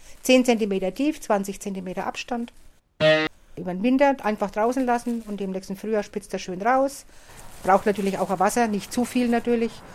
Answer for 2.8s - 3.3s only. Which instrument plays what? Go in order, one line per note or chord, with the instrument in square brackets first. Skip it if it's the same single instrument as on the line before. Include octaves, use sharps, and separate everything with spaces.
[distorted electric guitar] D#3 [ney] D#5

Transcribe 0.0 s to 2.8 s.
Zehn Zentimeter tief, 20 Zentimeter Abstand.